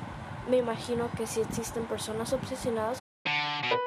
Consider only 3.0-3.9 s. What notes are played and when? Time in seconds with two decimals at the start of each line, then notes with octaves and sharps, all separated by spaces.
3.27 D3
3.63 B2
3.71 B4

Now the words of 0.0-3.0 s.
me imagino que sí existen personas obsesionadas